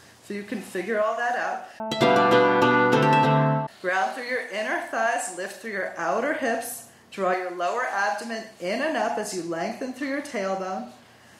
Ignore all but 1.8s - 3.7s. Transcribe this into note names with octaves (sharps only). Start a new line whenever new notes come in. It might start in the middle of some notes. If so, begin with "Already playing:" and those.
Already playing: A3
E5
B2 G3 B3 D4 F5
D5
B2 G3 B3 D4
B2 G3 B3 D4
D3 A3 C4 A4
G4
E5
D3 A3 C4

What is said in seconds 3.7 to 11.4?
Ground through your inner thighs, lift through your outer hips. Draw your lower abdomen in and up as you lengthen through your tailbone.